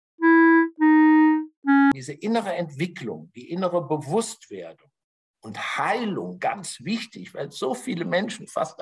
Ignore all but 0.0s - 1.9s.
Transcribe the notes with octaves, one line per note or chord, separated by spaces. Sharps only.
E4
D#4
C#4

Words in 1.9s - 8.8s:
diese innere Entwicklung, die innere Bewusstwerdung, und Heilung, ganz wichtig, weil so viele Menschen, fast